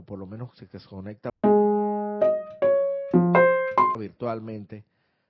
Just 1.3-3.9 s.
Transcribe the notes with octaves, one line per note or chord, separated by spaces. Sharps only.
G#3
D#5
C#5
F3
C5
C6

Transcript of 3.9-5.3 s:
virtualmente